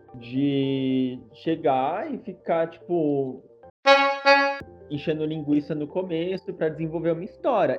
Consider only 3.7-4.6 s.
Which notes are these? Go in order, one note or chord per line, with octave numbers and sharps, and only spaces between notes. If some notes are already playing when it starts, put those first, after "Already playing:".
C#4
C#4